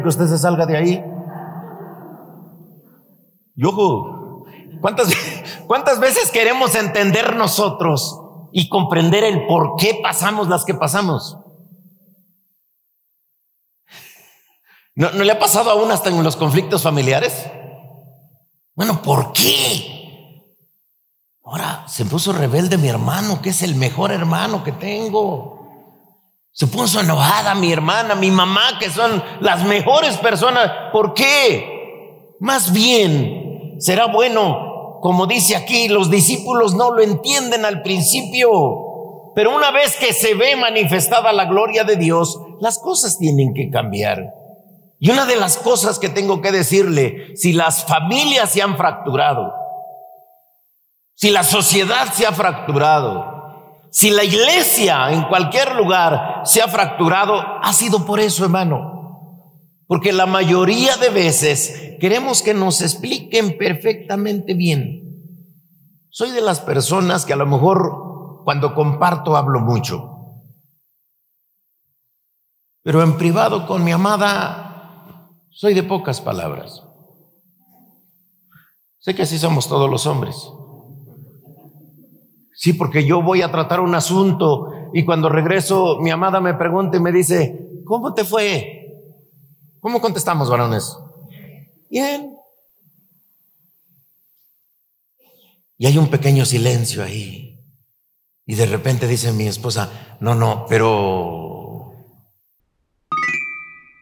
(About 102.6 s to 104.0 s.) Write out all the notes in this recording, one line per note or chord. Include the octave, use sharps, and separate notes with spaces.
D#6
C#7
B6
D#7
D7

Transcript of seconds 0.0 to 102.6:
que usted se salga de ahí. Y ojo, ¿cuántas, ¿cuántas veces queremos entender nosotros y comprender el por qué pasamos las que pasamos? ¿No, le ha pasado aún hasta en los conflictos familiares? Bueno, ¿por qué? Ahora se puso rebelde mi hermano, que es el mejor hermano que tengo. Se puso enojada mi hermana, mi mamá, que son las mejores personas. ¿Por qué? Más bien, será bueno, como dice aquí, los discípulos no lo entienden al principio, pero una vez que se ve manifestada la gloria de Dios, las cosas tienen que cambiar. Y una de las cosas que tengo que decirle, si las familias se han fracturado, si la sociedad se ha fracturado, si la iglesia en cualquier lugar se ha fracturado, ha sido por eso, hermano. Porque la mayoría de veces queremos que nos expliquen perfectamente bien. Soy de las personas que a lo mejor cuando comparto hablo mucho. Pero en privado con mi amada soy de pocas palabras. Sé que así somos todos los hombres. Sí, porque yo voy a tratar un asunto y cuando regreso mi amada me pregunta y me dice, ¿cómo te fue? ¿Cómo contestamos, varones? Bien. Y hay un pequeño silencio ahí. Y de repente dice mi esposa, no, no, pero